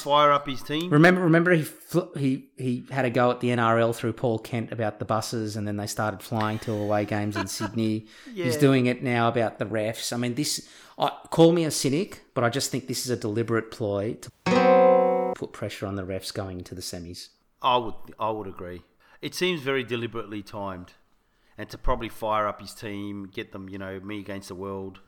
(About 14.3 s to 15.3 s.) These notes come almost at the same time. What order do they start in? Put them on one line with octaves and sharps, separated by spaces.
F#3 B3 C4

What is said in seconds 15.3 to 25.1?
put pressure on the refs going into the semis. I would, I would agree. It seems very deliberately timed, and to probably fire up his team, get them, you know, me against the world